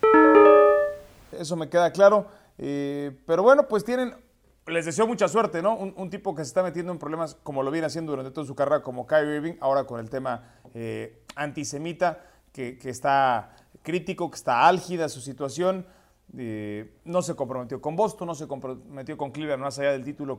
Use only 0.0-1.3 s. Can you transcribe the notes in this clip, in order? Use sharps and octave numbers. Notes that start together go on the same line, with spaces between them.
A4
D#4
C#5
G#4
D5